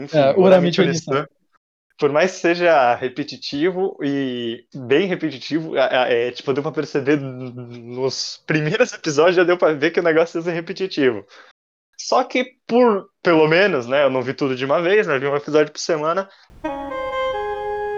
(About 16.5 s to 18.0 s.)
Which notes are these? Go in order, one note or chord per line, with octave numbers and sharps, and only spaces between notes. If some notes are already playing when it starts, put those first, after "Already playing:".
D#4
C#4
C5
C5
G#4
G#4